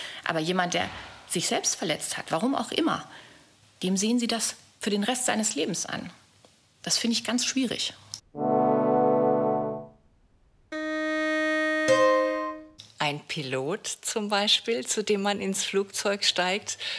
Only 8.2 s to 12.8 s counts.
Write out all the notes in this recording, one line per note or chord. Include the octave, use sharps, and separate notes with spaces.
B2 D3 A3 B3
D#4
C5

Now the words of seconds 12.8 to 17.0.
Ein Pilot zum Beispiel, zu dem man ins Flugzeug steigt,